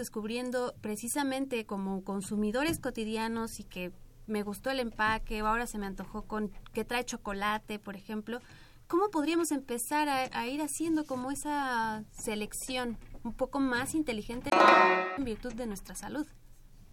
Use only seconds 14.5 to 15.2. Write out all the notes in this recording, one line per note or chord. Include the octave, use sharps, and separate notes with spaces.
F#3
G#3
F#3